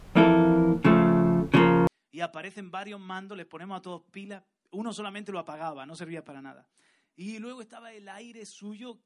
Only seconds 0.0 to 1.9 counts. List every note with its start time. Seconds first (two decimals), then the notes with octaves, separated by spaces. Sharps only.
0.15 F2 E3 A#3 E4 A4
0.85 C#3 F3 A3
1.54 C#3 F3 A#3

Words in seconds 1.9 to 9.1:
Y aparecen varios mandos, les ponemos a todos pilas. Uno solamente lo apagaba, no servía para nada. Y luego estaba el aire suyo,